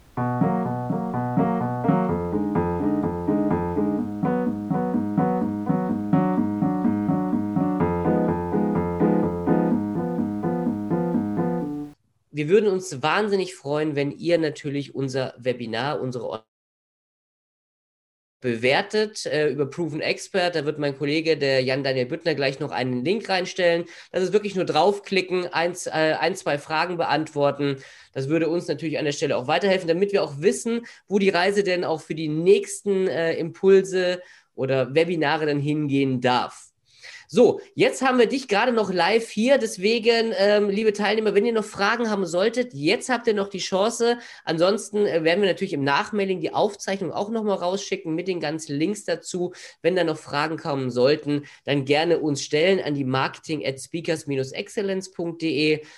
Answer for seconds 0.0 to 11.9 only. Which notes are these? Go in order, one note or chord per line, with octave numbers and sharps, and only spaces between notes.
B2
F#3 A#3
B2
F#3 A#3
B2
F#3 A#3
B2
F#3 A#3
F2
D3 G#3 D#4
F2
D3 G#3 D#4
F2
D3 G#3 D#4
F2
D3 G#3 D#4
G#2
F#3 B3
G#2
F#3 B3
G#2
F#3 B3
G#2
F#3 B3
G#2
F#3 D4
G#2
F#3 D4
G#2
F#3 D4
G#2
F#3 D4
F2
F3 G#3 B3 D#4
F2
F3 G#3 B3 D#4
F2
F3 G#3 B3 D#4
F2
F3 G#3 B3 D#4
G#2
F3 B3
G#2
F3 B3
G#2
F3 B3
G#2
F3 B3
D3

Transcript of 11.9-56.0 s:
wir würden uns wahnsinnig freuen, wenn ihr natürlich unser Webinar, unsere bewertet äh, über Proven Expert. Da wird mein Kollege, der Jan-Daniel Büttner, gleich noch einen Link reinstellen. Das ist wirklich nur draufklicken, eins, äh, ein, zwei Fragen beantworten. Das würde uns natürlich an der Stelle auch weiterhelfen, damit wir auch wissen, wo die Reise denn auch für die nächsten äh, Impulse oder Webinare dann hingehen darf. So, jetzt haben wir dich gerade noch live hier. Deswegen, ähm, liebe Teilnehmer, wenn ihr noch Fragen haben solltet, jetzt habt ihr noch die Chance. Ansonsten äh, werden wir natürlich im Nachmailing die Aufzeichnung auch nochmal rausschicken mit den ganzen Links dazu. Wenn da noch Fragen kommen sollten, dann gerne uns stellen an die marketing at speakers-excellence.de.